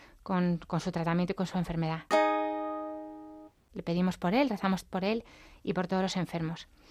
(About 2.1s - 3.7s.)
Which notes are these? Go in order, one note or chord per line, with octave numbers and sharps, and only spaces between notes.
D#4 G#4 D#5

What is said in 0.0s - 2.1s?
con, su tratamiento y con su enfermedad.